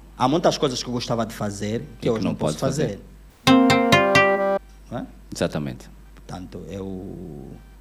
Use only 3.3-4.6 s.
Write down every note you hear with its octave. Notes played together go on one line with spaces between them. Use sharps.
A#3 C4
C4
G3 F4
G4
G3